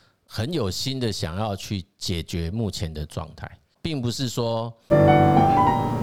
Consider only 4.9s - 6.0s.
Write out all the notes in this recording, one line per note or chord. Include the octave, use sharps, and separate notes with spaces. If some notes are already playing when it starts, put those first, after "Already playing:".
Already playing: G1 F#2 E3 D5
F#5
A#1 A#2 G5
B5
A#5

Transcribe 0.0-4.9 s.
很有心的想要去解决目前的状态，并不是说